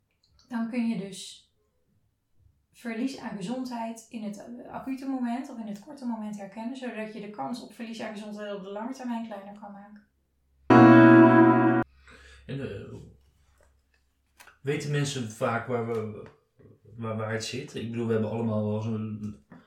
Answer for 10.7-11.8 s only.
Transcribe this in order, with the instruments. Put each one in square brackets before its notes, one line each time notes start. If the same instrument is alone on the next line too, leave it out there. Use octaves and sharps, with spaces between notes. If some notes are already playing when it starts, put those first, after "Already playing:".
Already playing: [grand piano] B2 A#3 C#4 F#4 [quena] E4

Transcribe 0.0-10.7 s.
dan kun je dus verlies aan gezondheid in het eh, acute moment of in het korte moment herkennen, zodat je de kans op verlies aan gezondheid op de lange termijn kleiner kan maken.